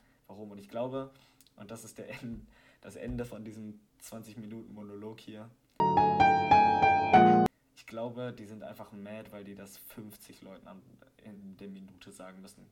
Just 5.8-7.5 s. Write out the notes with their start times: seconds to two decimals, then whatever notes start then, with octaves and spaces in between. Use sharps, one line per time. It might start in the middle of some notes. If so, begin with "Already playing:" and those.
Already playing: D3 F#3 A#5
5.97 G#5
6.20 G5
6.51 G#5
6.82 G5
7.13 A#2 F3 G#3 F#5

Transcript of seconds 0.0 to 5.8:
warum? Und ich glaube, und das ist der End, das Ende von diesem 20 Minuten Monolog hier,